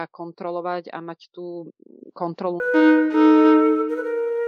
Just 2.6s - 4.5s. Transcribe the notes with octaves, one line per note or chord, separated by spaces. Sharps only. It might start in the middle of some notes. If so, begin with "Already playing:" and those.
Already playing: B4
D#4
D#4 A4
A#4
B4
A#4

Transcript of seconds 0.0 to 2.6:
kontrolovať a mať tú kontrolu